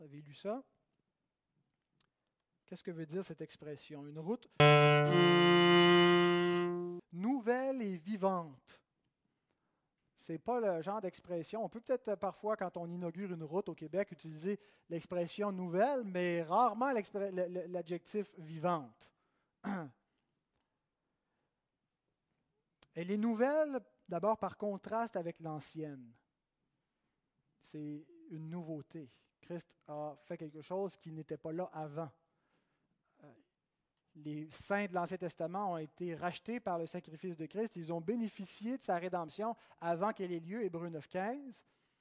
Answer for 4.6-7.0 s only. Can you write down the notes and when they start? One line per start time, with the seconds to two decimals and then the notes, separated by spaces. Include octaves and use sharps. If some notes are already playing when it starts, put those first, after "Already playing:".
Already playing: D3
5.09 F3